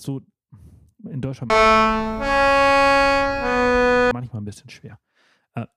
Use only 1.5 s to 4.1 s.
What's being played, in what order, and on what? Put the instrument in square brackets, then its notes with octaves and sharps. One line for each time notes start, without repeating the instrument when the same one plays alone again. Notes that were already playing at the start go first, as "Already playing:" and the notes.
Already playing: [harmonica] A3
C#4
B3